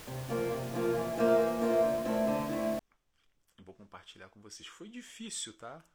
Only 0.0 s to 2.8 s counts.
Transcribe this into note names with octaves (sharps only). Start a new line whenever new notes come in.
C3
F3 A#3 F4
C3
F3 A#3 F4
E3
A#3 F4 C5 E5
E3
A#3 F4 C5 E5
D3
A3 C4 E4
D3
A3 C4 E4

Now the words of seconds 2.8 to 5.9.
vou compartilhar com vocês. Foi difícil, tá?